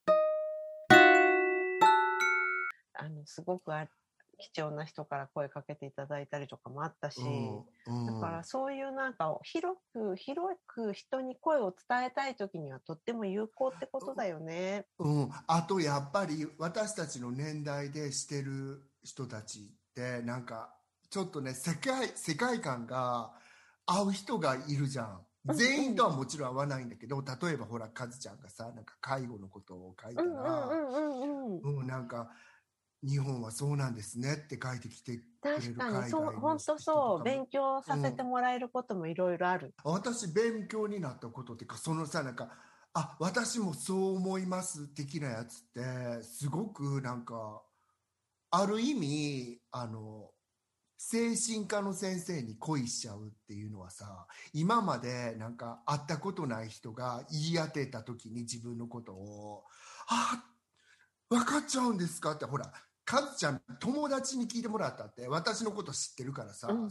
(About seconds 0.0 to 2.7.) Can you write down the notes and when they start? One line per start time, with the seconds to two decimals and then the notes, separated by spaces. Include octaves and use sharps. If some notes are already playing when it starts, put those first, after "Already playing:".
0.08 D#5
0.90 D#4 F4 F#4 F5 B6 E7
1.15 E7
1.81 G4 A5 E6 F#6
2.20 F6 C#7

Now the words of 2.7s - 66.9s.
あのすごくあ貴重な人から声かけていただいたりとかもあったし、うんうんだからそういうなんか広く広く人に声を伝えたい時にはとっても有効ってことだよね。うん、あとやっぱり私たちの年代でしてる人たちってなんかちょっとね世界世界観が合う人がいるじゃんうん全員とはもちろん合わないんだけど例えばほらカズちゃんがさなんか介護のことを書いたら。うん、なんか日本はそうなんですねって書いてきてくれる確かにそう本当人そう勉強させてもらえることもいろいろある。私勉強になったことっていうかそのさなんかあ私もそう思います的なやつってすごくなんかある意味あの精神科の先生に恋しちゃうっていうのはさ今までなんか会ったことない人が言い当てた時に自分のことを「あ分かっちゃうんですか?」ってほらカズちゃん友達に聞いてもらったって。私のこと知ってるからさ、うん。